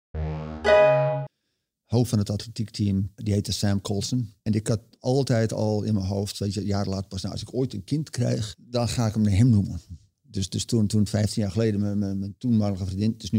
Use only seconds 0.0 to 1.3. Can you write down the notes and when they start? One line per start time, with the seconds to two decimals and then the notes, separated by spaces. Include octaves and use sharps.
0.14 D#2
0.64 C#3 G#4 B4 D#5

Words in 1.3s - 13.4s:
hoofd van het atletiekteam, die heette Sam Colson. En ik had altijd al in mijn hoofd, weet je, jaren later pas, nou, als ik ooit een kind krijg, dan ga ik hem naar hem noemen. Dus, dus toen, toen, 15 jaar geleden, mijn, mijn, mijn toenmalige vriendin, het is nu